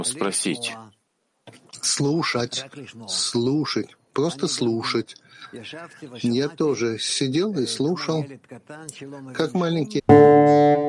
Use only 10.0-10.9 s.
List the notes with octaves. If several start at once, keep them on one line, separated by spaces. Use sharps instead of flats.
D3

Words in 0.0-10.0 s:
спросить? Слушать, слушать, просто слушать. Я тоже сидел и слушал, как маленький